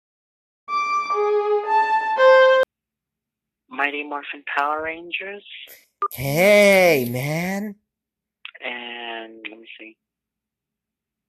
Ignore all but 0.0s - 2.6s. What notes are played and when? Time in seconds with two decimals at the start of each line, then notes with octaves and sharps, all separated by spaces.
0.70 D6
1.13 G#4
1.66 A5
2.17 C5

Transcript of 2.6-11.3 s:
Mighty Morphin Power Rangers, Hey, man. and let me see.